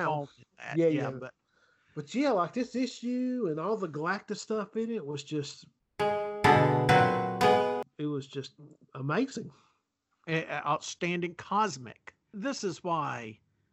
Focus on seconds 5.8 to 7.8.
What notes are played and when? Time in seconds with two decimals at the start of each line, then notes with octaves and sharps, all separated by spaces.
5.99 G#3
6.44 B2 D3 G#3 B3 A4
6.89 A#2 F#3 C4 F#4 B4
7.41 G#3 B3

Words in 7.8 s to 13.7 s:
it was just amazing. outstanding cosmic. This is why